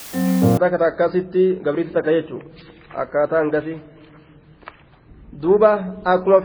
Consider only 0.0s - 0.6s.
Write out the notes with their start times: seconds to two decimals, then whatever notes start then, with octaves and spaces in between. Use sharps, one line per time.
0.13 F#3 C4
0.42 A#2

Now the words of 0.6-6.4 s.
takka akkasitti gabriitti takka jechuun akkaataa hangasi duuba akkuma